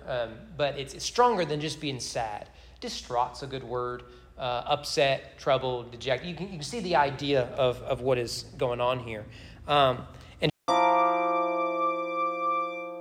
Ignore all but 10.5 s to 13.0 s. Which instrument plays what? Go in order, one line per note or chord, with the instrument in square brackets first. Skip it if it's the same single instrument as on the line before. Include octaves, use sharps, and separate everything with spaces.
[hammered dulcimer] F3 E4 A#5 [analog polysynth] D6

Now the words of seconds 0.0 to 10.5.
um, but it's, it's, stronger than just being sad. Distraught's a good word. Uh, upset, troubled, dejected. You can, you can see the idea of, of what is going on here. Um, and